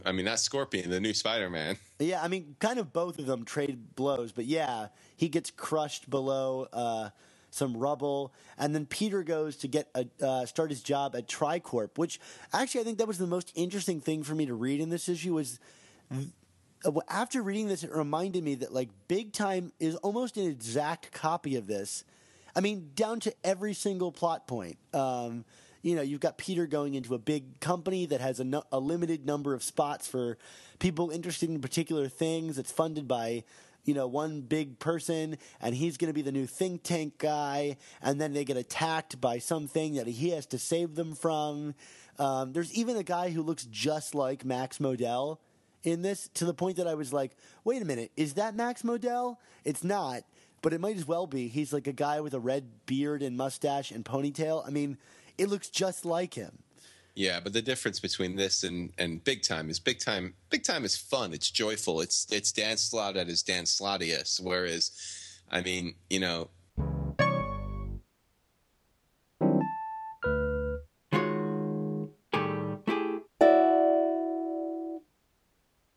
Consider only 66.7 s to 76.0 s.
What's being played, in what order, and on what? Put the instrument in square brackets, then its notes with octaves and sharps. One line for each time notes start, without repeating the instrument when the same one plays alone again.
[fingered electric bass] C#2 C#3 E3
[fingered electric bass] C3 E3 G3 [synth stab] C#5 D5 C#6
[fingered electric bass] G1
[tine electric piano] D#3 F#3 G3 C4 D4 E4
A5
D2 B4 F6
[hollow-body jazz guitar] D#3 G#3 F4 F#4 C#5
A2 D#3 G3 A3 G4 G#4
A3 E4 G4 G#4
[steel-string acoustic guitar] E4 F#4 D5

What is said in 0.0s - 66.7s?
I mean, that's Scorpion, the new Spider-Man. Yeah, I mean, kind of both of them trade blows, but yeah, he gets crushed below uh, some rubble, and then Peter goes to get a, uh, start his job at Tricorp, which actually I think that was the most interesting thing for me to read in this issue was after reading this, it reminded me that like Big Time is almost an exact copy of this. I mean, down to every single plot point. Um, you know, you've got Peter going into a big company that has a, no- a limited number of spots for people interested in particular things. It's funded by, you know, one big person, and he's going to be the new think tank guy. And then they get attacked by something that he has to save them from. Um, there's even a guy who looks just like Max Modell in this to the point that I was like, wait a minute, is that Max Modell? It's not, but it might as well be. He's like a guy with a red beard and mustache and ponytail. I mean, it looks just like him. Yeah, but the difference between this and, and Big Time is Big Time. Big Time is fun. It's joyful. It's it's Dan Slott at his Dan Slottiest. Whereas, I mean, you know,